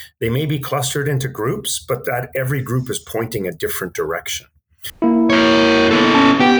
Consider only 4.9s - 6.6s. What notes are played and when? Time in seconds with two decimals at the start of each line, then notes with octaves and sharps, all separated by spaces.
5.02 A#3 E4
5.30 A#4 C#5
5.91 B3 A4
6.14 C#4 A5
6.40 B3 G4 G5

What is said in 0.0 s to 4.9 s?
They may be clustered into groups, but that every group is pointing a different direction.